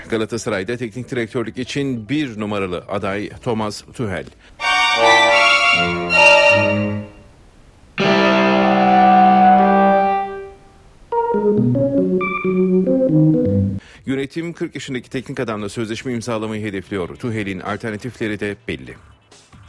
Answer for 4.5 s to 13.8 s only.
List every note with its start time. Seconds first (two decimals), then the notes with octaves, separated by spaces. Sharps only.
4.62 F#5 A#5 C#6 D6 G6
5.00 A#2 E4 G5 A5 D6 B6
5.32 F5 C#6 D6 E6 F6
5.75 F2
6.12 D5 D#5 A5 A#5 F6
6.51 G#2
8.00 G3 E4
8.65 F#5
9.58 G4
11.12 A#4
11.34 G#3
11.58 B2
11.75 C#4
11.98 F#3
12.21 D6
12.44 F#3
12.87 C4
13.09 D#3
13.34 B3
13.45 G2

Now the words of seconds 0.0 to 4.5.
Galatasaray'da teknik direktörlük için bir numaralı aday Thomas Tuchel.